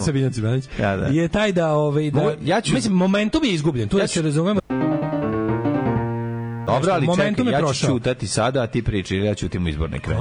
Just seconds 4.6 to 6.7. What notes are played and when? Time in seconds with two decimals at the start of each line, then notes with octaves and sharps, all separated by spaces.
4.70 C3 C4
4.81 D#3 D#4
4.91 D3 D4
5.02 D#3 D#4
5.12 D3 D4
5.22 A2 A3
5.32 A2 A3
5.48 A#2 A#3
5.65 D3 D4
5.74 C3 C4
5.85 A#2 A#3
5.96 A#2 A#3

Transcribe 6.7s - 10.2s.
Dobro, ali momentum čekaj, je ja ću prošao. čutati sada, a ti priči, ja ćutim u izborne krađe.